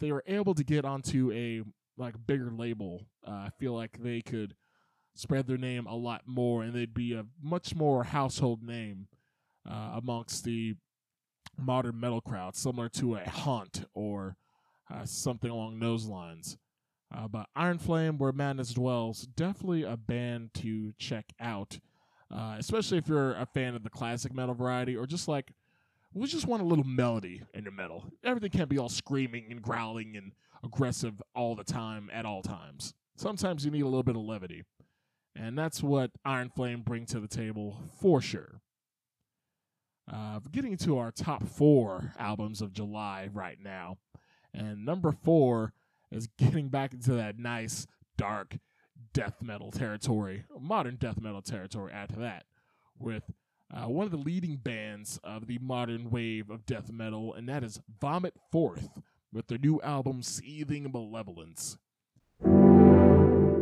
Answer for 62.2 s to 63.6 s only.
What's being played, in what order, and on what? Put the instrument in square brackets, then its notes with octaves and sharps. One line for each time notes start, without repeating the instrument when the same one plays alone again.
[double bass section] F2 D3 G3 B3 [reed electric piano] E4 F#4
[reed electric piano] F4 G4
G4 A4